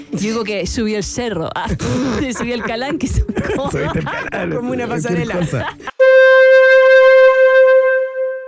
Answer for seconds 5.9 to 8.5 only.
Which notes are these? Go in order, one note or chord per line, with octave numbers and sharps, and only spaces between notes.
C5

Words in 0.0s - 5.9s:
Yo digo que subió el cerro, ah, subió el Calán, que son como... Como una pasarela.